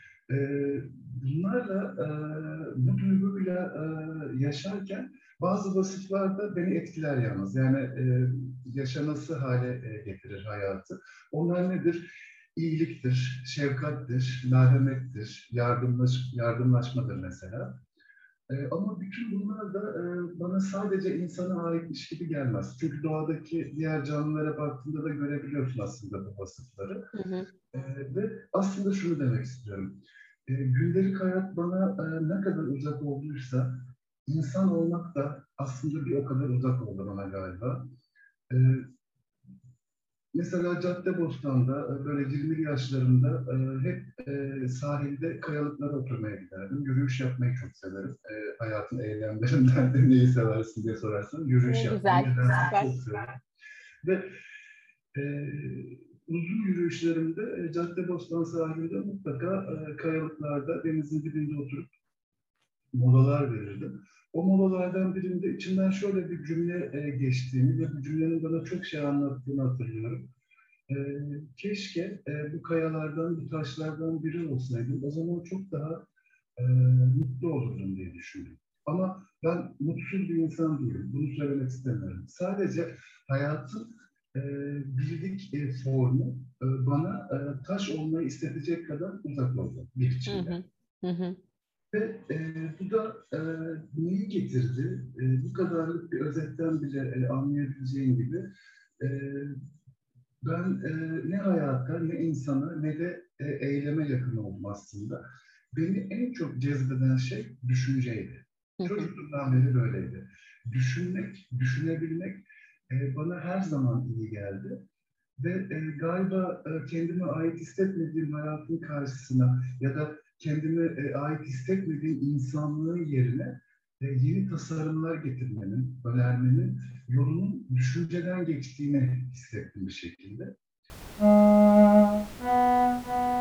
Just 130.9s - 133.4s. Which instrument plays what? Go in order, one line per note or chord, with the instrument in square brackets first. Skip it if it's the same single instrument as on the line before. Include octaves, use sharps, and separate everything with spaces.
[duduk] G#3
B3
B3